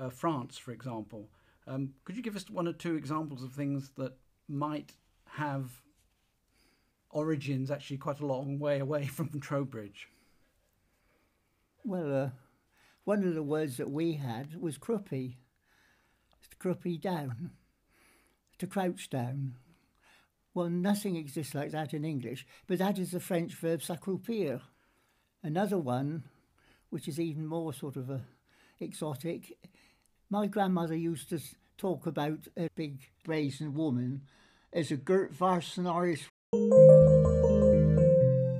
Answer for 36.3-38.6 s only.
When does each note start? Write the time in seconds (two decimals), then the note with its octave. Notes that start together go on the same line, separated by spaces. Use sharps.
36.53 G#3 A#4
36.71 C5
36.77 D#3
36.89 D5
37.01 D#2
37.07 C5
37.25 D#2 C5
37.43 A#4
37.49 G#3
37.62 C5
37.73 D#3
37.97 F3 C5
38.21 C3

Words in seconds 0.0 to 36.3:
uh, France, for example. Um, could you give us one or two examples of things that might have origins actually quite a long way away from Trowbridge? Well, uh, one of the words that we had was croupy to down, to crouch down. Well, nothing exists like that in English, but that is the French verb s'accroupir. Another one, which is even more sort of a exotic, my grandmother used to talk about a big brazen woman as a girt varsenaris